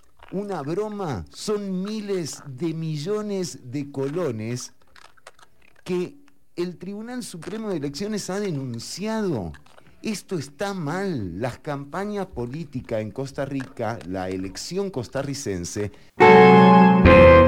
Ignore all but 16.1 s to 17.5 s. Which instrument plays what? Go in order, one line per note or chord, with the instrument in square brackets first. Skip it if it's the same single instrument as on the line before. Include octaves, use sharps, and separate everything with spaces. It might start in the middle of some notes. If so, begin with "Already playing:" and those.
[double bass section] C3 F#3 G#3 [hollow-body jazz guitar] F#4 A4 [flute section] G#5 A5 C6
[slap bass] E2 [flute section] C5 C6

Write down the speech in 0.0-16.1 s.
una broma, son miles de millones de colones que el Tribunal Supremo de Elecciones ha denunciado. Esto está mal. Las campañas políticas en Costa Rica, la elección costarricense,